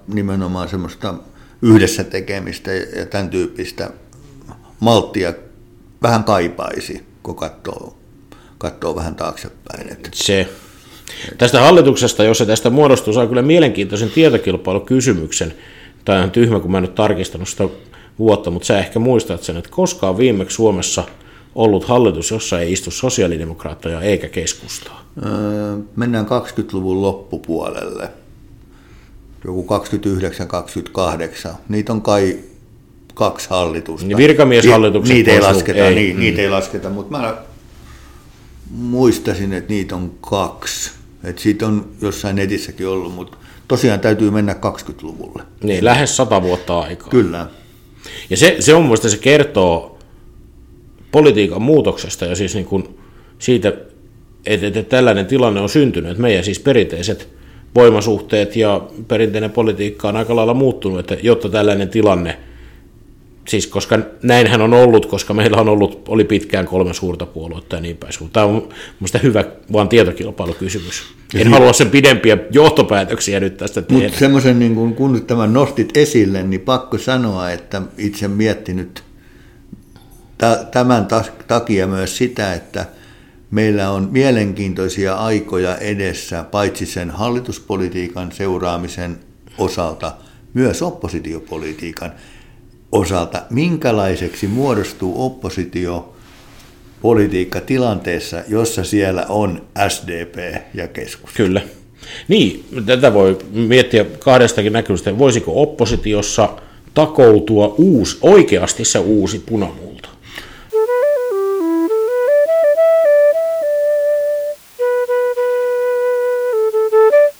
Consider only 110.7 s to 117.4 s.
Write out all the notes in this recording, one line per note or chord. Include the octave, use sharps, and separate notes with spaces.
A4
B4
D5
B4
G4
E4
A4
B4
D5
E5
D5
E5
D5
E5
D5
B4
B4
B4
A4
A4
A4
D5